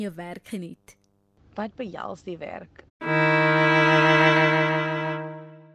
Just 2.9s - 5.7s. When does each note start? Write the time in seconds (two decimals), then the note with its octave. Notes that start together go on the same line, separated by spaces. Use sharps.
3.05 D#3 E4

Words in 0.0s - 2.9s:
jou werk geniet? Wat behels die werk?